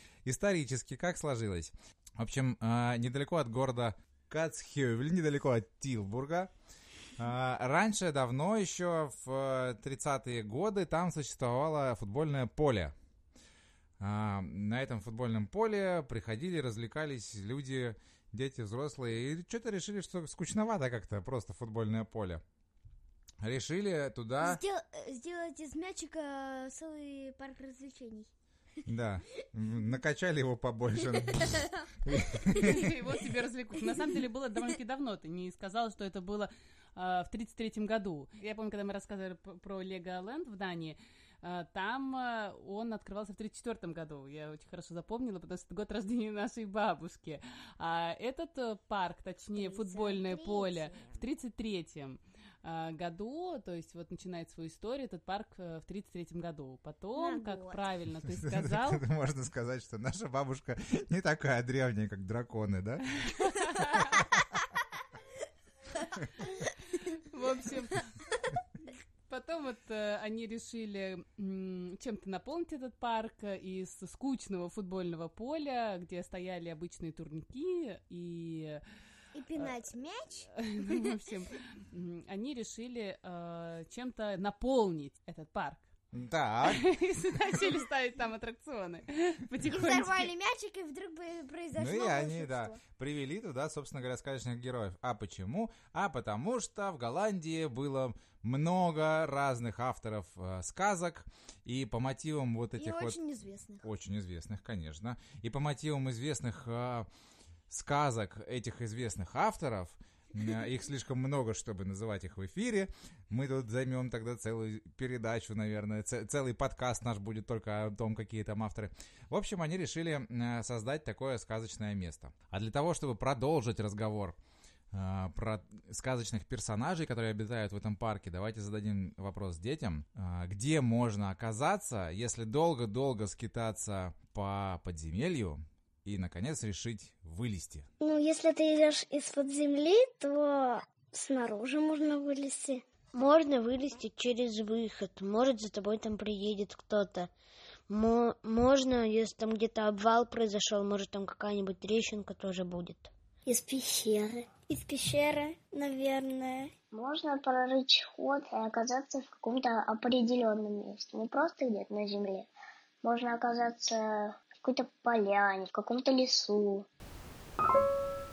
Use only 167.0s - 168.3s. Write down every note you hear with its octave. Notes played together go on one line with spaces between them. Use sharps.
D#6
E6
C6
C#5